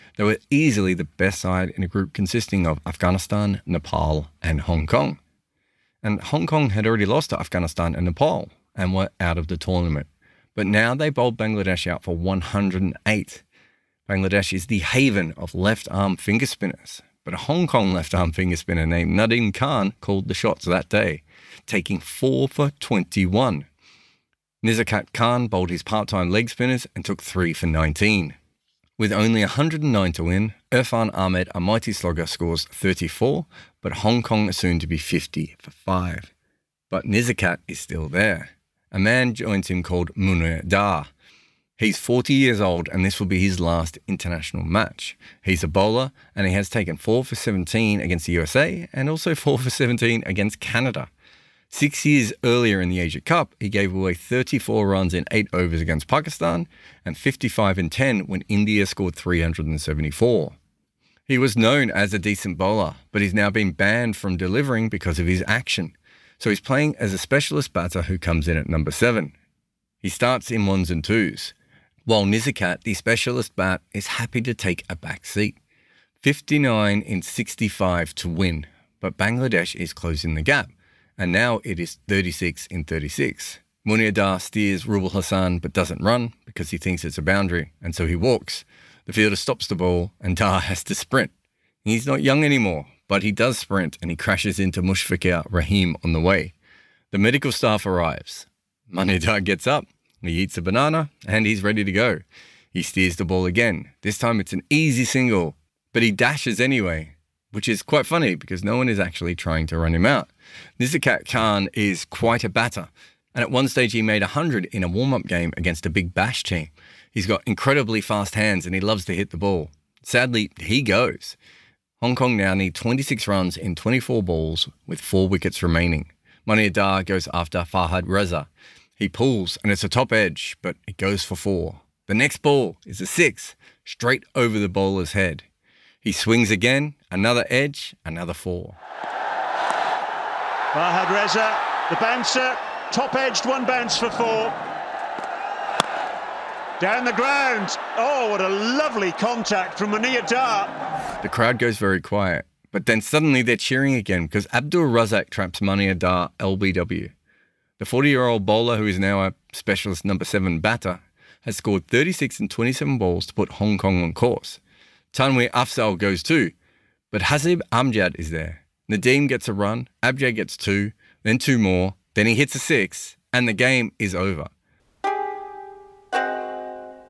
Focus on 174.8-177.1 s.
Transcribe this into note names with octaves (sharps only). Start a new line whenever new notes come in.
G4 G#4
G#3 C4 F#4 F#5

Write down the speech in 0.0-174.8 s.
they were easily the best side in a group consisting of Afghanistan, Nepal, and Hong Kong. And Hong Kong had already lost to Afghanistan and Nepal and were out of the tournament. But now they bowled Bangladesh out for 108. Bangladesh is the haven of left arm finger spinners, but a Hong Kong left arm finger spinner named Nadim Khan called the shots that day, taking 4 for 21. Nizakat Khan bowled his part time leg spinners and took 3 for 19. With only 109 to win, Irfan Ahmed, a mighty slogger, scores 34, but Hong Kong is soon to be 50 for 5. But Nizakat is still there. A man joins him called Munir Dar. He's 40 years old and this will be his last international match. He's a bowler and he has taken 4 for 17 against the USA and also 4 for 17 against Canada. Six years earlier in the Asia Cup, he gave away 34 runs in eight overs against Pakistan and 55 in 10 when India scored 374. He was known as a decent bowler, but he's now been banned from delivering because of his action. So he's playing as a specialist batter who comes in at number seven. He starts in ones and twos, while Nizakat, the specialist bat, is happy to take a back seat. 59 in 65 to win, but Bangladesh is closing the gap and now it is 36 in 36. Munir Dar steers Rubel Hossain but doesn't run because he thinks it's a boundary, and so he walks. The fielder stops the ball, and Dar has to sprint. He's not young anymore, but he does sprint and he crashes into Mushfiqur Rahim on the way. The medical staff arrives. Munir Dar gets up, he eats a banana, and he's ready to go. He steers the ball again. This time it's an easy single, but he dashes anyway, which is quite funny because no one is actually trying to run him out. Nizakat Khan is quite a batter, and at one stage he made 100 in a warm up game against a big bash team. He's got incredibly fast hands and he loves to hit the ball. Sadly, he goes. Hong Kong now need 26 runs in 24 balls with four wickets remaining. Munir Dar goes after Farhad Reza. He pulls and it's a top edge, but it goes for four. The next ball is a six, straight over the bowler's head. He swings again, another edge, another four. Farhad Reza, the bouncer, top edged one bounce for four. Down the ground. Oh, what a lovely contact from Munir Dar. The crowd goes very quiet, but then suddenly they're cheering again because Abdur Razzak traps Munir Dar LBW. The 40 year old bowler, who is now a specialist number seven batter, has scored 36 and 27 balls to put Hong Kong on course. Tanweer Afzal goes too, but Hasib Amjad is there. Nadim gets a run, Amjad gets two, then two more, then he hits a six, and the game is over.